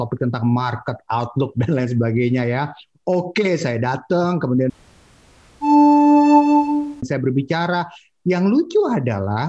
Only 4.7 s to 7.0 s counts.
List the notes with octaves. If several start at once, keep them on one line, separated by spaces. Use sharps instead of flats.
D4 A5